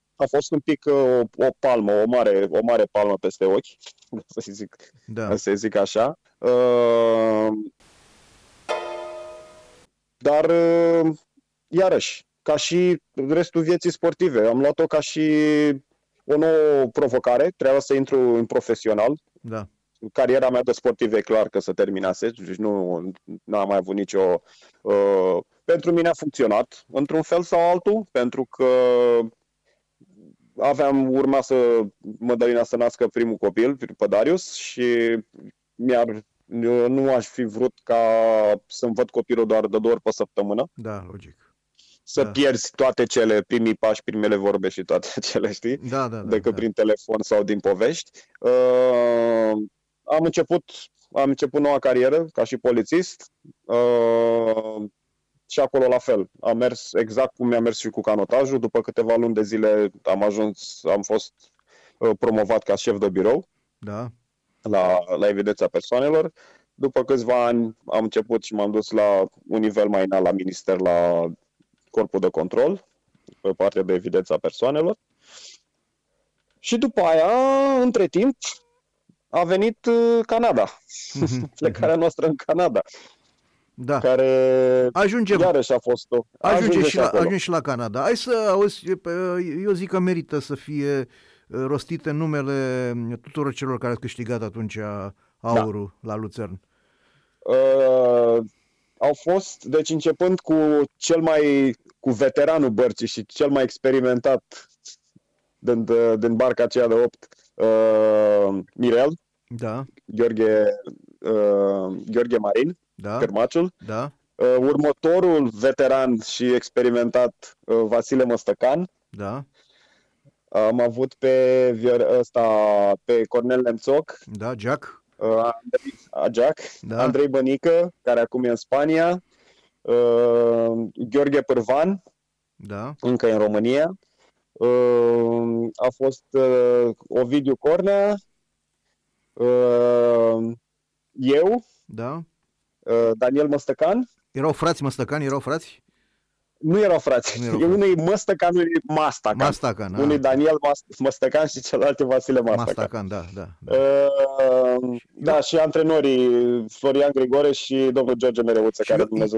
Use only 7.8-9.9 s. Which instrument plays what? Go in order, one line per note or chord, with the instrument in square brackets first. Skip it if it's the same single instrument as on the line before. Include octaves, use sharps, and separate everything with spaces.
[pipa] F4 A4 B4 D#5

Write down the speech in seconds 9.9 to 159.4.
dar, uh, iarăși, ca și restul vieții sportive, am luat-o ca și o nouă provocare, trebuia să intru în profesional. da. Cariera mea de sportiv e clar că se terminase, deci nu am mai avut nicio... Uh, pentru mine a funcționat într-un fel sau altul, pentru că aveam urma să Mădălina să nască primul copil, pe Darius, și mi-ar, eu nu aș fi vrut ca să-mi văd copilul doar de două ori pe săptămână, Da, logic. să Da. pierzi toate cele, primii pași, primele vorbe și toate cele, știi? Da, da, da. decât da. prin telefon sau din povești. Uh, am început am început noua carieră ca și polițist uh, și acolo la fel. Am mers exact cum mi-a mers și cu canotajul. După câteva luni de zile am ajuns, am fost uh, promovat ca șef de birou Da, la, la evidența persoanelor. După câțiva ani am început și m-am dus la un nivel mai înalt la minister, la corpul de control, pe partea de evidența persoanelor. Și după aia, între timp, a venit uh, Canada. Plecarea noastră în Canada, da. care Ajungem, iarăși a fost o... ajunge, și la, acolo. ajunge și la Canada. Hai să auzi, pe- eu zic că merită să fie uh, rostite numele tuturor celor care au câștigat atunci aurul la Luțern. Uh, au fost, deci începând cu cel mai, cu veteranul bărcii și cel mai experimentat din, din barca aceea de 8, uh, Mirel, Da, Gheorghe, uh, Gheorghe Marin, da, Cârmaciul. da, Uh, următorul veteran și experimentat, uh, Vasile Măstăcan. da, Am avut pe, Vior- ăsta, pe Cornel Nemțoc, da, Jack, uh, Andrei Ajac, Da. Andrei Bănică, care acum e în Spania, uh, Gheorghe Pârvan, da, încă e în România, uh, a fost uh, Ovidiu Cornea, uh, eu, da. Uh, Daniel Măstăcan, Erau frați măstăcani, erau frați? nu erau frați, Nu erau e unul e Măstăcan, unul e Mastacan. Mastacan, Unul e ah. Daniel Mas- Măstăcan și celălalt e Vasile Mastacan. Mastacan, da, da. da. Uh, da, și antrenorii Florian Grigore și domnul George Mereuță, Și care Io- Dumnezeu